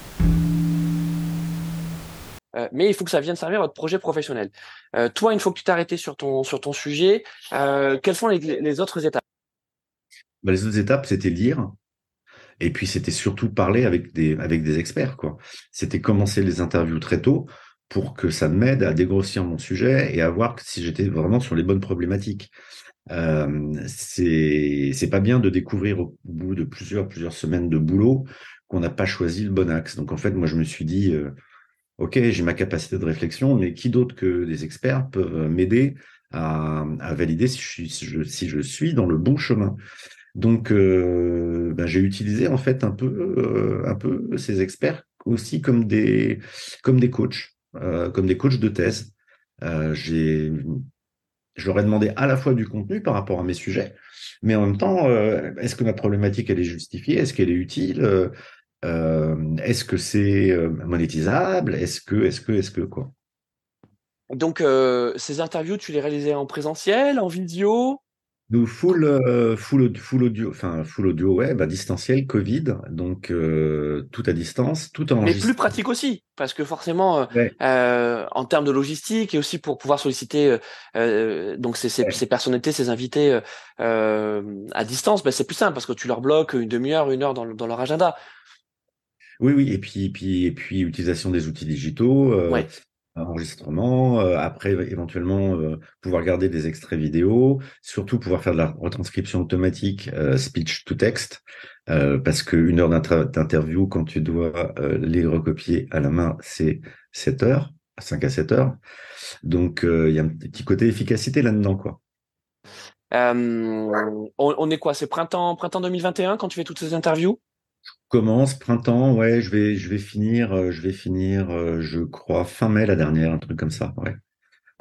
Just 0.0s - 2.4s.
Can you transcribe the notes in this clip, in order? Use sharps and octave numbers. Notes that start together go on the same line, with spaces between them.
E3 D4